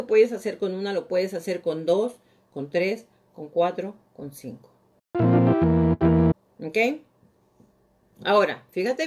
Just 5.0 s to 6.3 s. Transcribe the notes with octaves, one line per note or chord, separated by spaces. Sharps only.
F4
A#2 F3 C4 E4
D4 F4
E4 G4
E2 E3 A#3
E2 E3 A#3 E4 G4